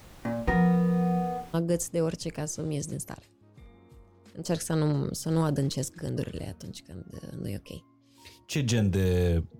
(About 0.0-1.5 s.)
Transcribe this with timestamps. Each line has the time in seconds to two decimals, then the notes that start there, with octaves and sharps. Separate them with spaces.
0.25 A#2
0.47 F3 B3 A#4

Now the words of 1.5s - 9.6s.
agăț de orice ca să-mi ies din stare încerc să nu, să nu adâncesc gândurile atunci când uh, nu e ok. Ce gen de